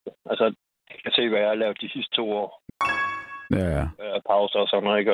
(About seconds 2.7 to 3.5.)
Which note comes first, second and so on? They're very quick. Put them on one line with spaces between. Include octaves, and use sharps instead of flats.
C#6 E7 G#6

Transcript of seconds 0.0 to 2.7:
Altså, jeg kan se, hvad jeg har lavet de sidste to år.